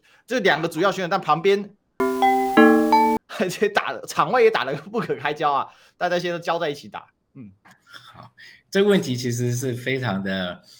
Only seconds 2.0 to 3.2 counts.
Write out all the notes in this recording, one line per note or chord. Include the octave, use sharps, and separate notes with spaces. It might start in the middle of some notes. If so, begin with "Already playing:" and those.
Already playing: C4 G4
G5
A#3 D#4 A4
A5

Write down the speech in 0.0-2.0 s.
这两个主要选手，但旁边。